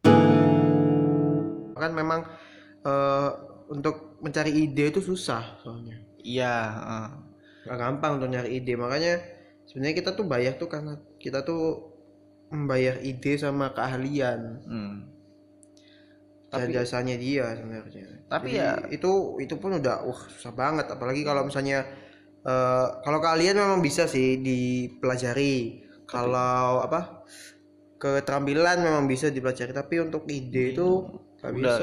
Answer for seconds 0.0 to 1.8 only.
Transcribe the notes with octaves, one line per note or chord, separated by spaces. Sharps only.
G#2 D3 E3 A#3 G#4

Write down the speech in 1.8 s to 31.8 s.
kan memang eh, untuk mencari ide itu susah soalnya. iya eh. Gak gampang untuk nyari ide makanya sebenarnya kita tuh bayar tuh karena kita tuh membayar ide sama keahlian Hmm. dan jasanya dia sebenarnya. Tapi Jadi, ya- itu itu pun udah wah susah banget apalagi kalau misalnya eh, kalau kalian memang bisa sih dipelajari. Kalau apa keterampilan memang bisa dipelajari tapi untuk ide itu nggak udah bisa.